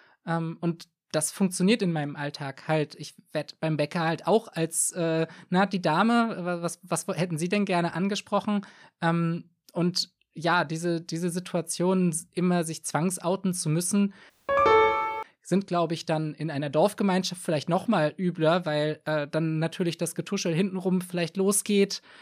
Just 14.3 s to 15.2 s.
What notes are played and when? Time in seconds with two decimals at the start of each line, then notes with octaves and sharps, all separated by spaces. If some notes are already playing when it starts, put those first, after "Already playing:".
14.49 C#5
14.57 D6
14.66 A4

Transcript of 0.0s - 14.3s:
Ähm, und das funktioniert in meinem Alltag halt. Ich werde beim Bäcker halt auch als, äh, na, die Dame, was, was hätten Sie denn gerne angesprochen? Ähm, und ja, diese, diese Situation, immer sich zwangsouten zu müssen,